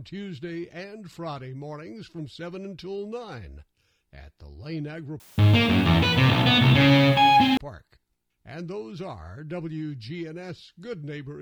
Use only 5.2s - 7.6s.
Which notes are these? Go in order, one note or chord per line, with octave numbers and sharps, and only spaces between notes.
G#2
A#3
F#2
E2
B4
C3
B1
B3
C2
C#3
G#5
C4